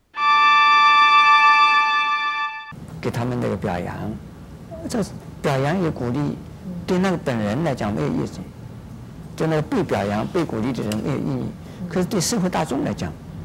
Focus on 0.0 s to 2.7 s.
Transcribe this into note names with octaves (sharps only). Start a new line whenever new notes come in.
A5 D6